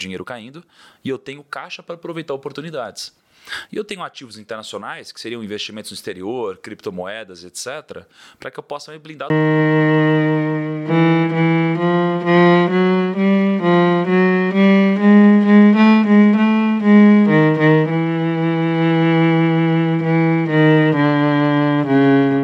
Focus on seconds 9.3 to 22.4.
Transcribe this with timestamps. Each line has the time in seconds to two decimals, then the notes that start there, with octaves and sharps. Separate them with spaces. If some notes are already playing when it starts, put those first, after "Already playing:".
Already playing: D#3
10.87 E3
11.34 E3
11.79 F3
12.25 F3
12.71 F#3
13.17 G3
13.63 F3
14.08 F#3
14.54 G3
14.99 G#3
15.46 G#3
15.76 A3
16.07 G#3
16.37 A3
16.83 G#3
17.29 D#3
17.59 D#3
17.90 E3
20.04 E3
20.49 D#3
20.96 D3
21.87 C#3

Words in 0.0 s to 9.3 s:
dinheiro caindo, e eu tenho caixa para aproveitar oportunidades. E eu tenho ativos internacionais, que seriam investimentos no exterior, criptomoedas, etc., para que eu possa me blindar